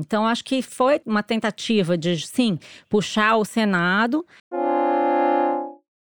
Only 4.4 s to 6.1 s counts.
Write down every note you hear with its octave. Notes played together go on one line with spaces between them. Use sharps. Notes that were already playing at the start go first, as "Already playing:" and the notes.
C4 D4 F4 C#5 G#5